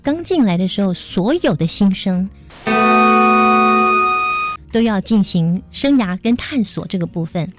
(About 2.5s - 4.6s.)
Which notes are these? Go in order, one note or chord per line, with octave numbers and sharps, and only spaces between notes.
A3 B3 F#4 D#6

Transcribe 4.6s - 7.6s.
都要进行生涯跟探索这个部分。